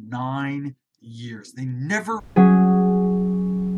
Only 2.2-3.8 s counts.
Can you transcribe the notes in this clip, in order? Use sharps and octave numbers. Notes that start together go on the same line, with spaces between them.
F#3 C#4 G#4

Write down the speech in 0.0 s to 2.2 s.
nine years. They never